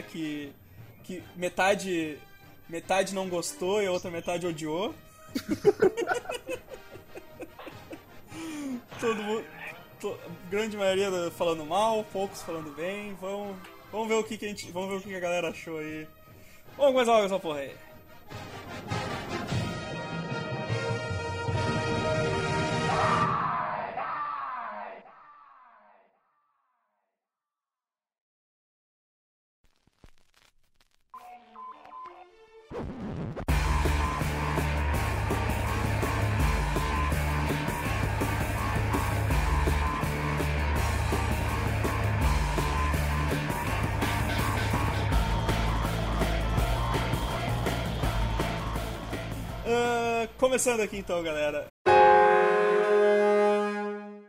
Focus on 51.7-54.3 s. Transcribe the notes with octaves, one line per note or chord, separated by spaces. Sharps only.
F3 F#3 G#3 F#4 C5 G#5
G#3